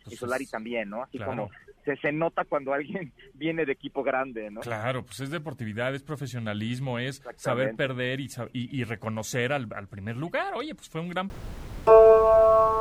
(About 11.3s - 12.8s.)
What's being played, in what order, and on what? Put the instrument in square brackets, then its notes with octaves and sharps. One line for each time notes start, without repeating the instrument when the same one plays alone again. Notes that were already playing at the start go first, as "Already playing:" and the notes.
[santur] A3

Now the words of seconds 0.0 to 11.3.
y Solari también, ¿no? Así como se, se nota cuando alguien viene de equipo grande, ¿no? Claro, pues es deportividad es profesionalismo, es saber perder y, y, reconocer al, primer lugar. Oye, pues fue un gran